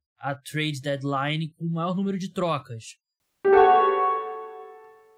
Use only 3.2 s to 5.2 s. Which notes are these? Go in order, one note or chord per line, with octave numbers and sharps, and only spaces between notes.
G4
B3 F#4 A4 C#5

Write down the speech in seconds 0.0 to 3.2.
a trade deadline com o maior número de trocas.